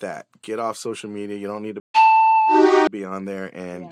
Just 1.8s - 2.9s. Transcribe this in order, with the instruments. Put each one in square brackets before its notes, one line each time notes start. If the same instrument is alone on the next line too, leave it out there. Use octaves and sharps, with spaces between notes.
[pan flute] A5
[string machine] D#4 F#4 G4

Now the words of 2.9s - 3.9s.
be on there, and